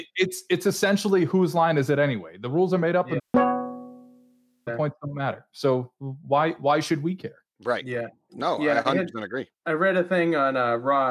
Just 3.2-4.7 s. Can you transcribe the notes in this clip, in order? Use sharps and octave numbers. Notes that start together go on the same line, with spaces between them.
B3 C#5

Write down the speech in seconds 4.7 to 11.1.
the points don't matter so why why should we care Right. Yeah. No, Yeah, I I 100% agree. I read a thing on uh, Raw.